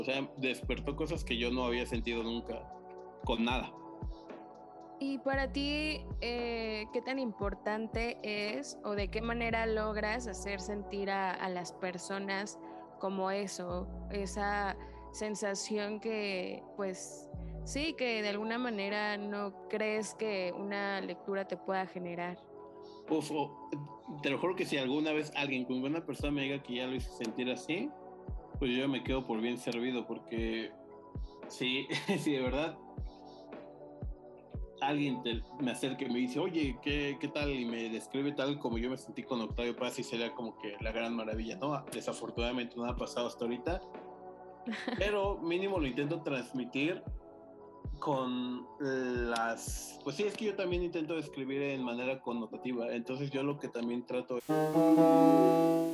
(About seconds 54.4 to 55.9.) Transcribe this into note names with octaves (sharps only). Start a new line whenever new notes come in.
D#3 G#4
E3 D#4
D#4
E3 C#4
C#4
D#4
G#4
F#4
E4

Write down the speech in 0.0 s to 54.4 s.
o sea, despertó cosas que yo no había sentido nunca, con nada. Y para ti, eh, ¿qué tan importante es o de qué manera logras hacer sentir a, a las personas como eso, esa sensación que pues sí, que de alguna manera no crees que una lectura te pueda generar. Uf, te lo juro que si alguna vez alguien con una persona me diga que ya lo hice sentir así, pues yo me quedo por bien servido porque sí, sí, de verdad alguien me acerca y me dice, oye, ¿qué, ¿qué, tal? Y me describe tal como yo me sentí con Octavio Paz y sería como que la gran maravilla, ¿no? Desafortunadamente no ha pasado hasta ahorita, pero mínimo lo intento transmitir con las... Pues sí, es que yo también intento escribir en manera connotativa, entonces yo lo que también trato